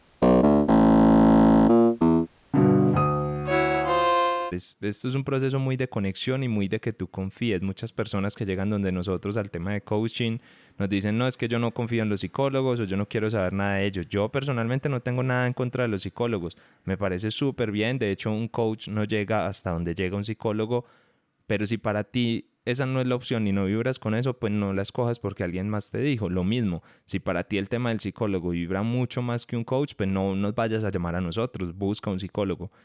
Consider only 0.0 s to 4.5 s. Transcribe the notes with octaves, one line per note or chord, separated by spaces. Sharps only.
B1
D2
A1
A#2
E2
G2 B2 D3
D2 D#6
E4 F#4 C#5
F4 C5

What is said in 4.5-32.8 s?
esto es un proceso muy de conexión y muy de que tú confíes. Muchas personas que llegan donde nosotros al tema de coaching nos dicen, no, es que yo no confío en los psicólogos o yo no quiero saber nada de ellos. Yo personalmente no tengo nada en contra de los psicólogos. Me parece súper bien. De hecho, un coach no llega hasta donde llega un psicólogo. Pero si para ti esa no es la opción y no vibras con eso, pues no la escojas porque alguien más te dijo. Lo mismo, si para ti el tema del psicólogo vibra mucho más que un coach, pues no nos vayas a llamar a nosotros, busca un psicólogo.